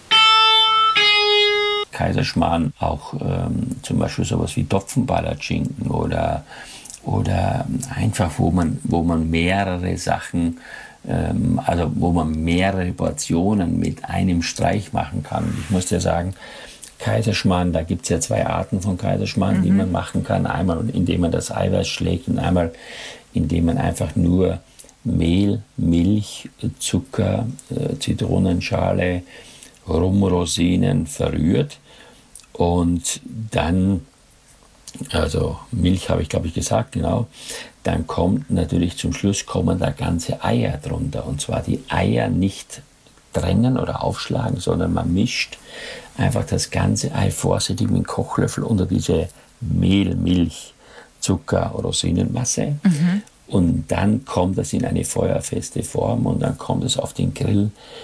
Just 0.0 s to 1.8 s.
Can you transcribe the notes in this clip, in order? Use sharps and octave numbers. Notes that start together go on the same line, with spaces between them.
A4
G#4